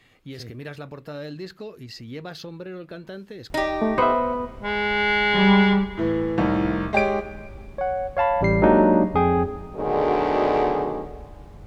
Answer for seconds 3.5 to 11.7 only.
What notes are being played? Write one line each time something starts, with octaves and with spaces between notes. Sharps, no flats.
D#4 G4
A3
B3 C5 E5
G#3
G3
A2 E3
C2 A2 D#3
G#3 G4 C#5 D7
C#5 F#5
C#5 F5 A5 B5
A1 G3 C7
F#3 G#3 A#3 D4 D#4 G4
F2 G#4 G5
D2 B2 D3 D#3 F#3 G#4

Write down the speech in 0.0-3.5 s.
Y es que miras la portada del disco y si lleva sombrero el cantante es